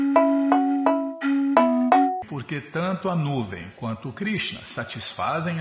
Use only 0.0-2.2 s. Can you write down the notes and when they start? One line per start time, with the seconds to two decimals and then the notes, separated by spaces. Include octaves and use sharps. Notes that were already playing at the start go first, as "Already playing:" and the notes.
Already playing: C#4
0.16 E4
0.52 F#4
0.86 E4
1.22 C#4
1.57 B3 E4
1.92 C#4 F#4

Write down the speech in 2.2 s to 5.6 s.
porque tanto a nuvem quanto Krishna satisfazem